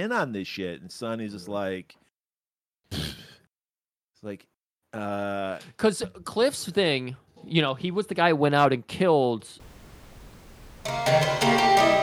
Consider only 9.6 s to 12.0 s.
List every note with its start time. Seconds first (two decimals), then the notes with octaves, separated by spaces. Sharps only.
10.85 A3 A#3
11.06 B2 D3 D#3
11.21 B4 C5
11.41 A3 A#3 G4
11.58 G4
11.77 G3 E4 D#5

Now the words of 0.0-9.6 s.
in on this shit? And Sonny's just like, it's like, uh, Because Cliff's thing, you know, he was the guy who went out and killed